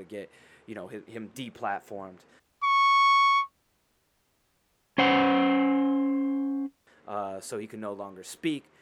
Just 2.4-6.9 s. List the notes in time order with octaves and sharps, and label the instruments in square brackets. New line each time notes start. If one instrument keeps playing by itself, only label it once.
[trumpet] C#6
[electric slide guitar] C#4 C5 F#5